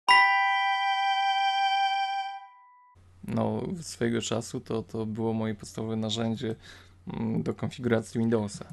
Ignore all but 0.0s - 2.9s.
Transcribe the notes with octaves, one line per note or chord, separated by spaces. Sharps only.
G5 B5 B6